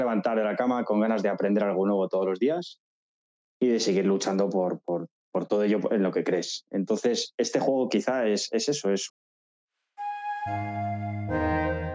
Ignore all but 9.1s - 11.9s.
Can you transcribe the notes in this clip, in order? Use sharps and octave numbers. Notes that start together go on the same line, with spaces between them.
G#5
G#2 F5
E2 D#3 C5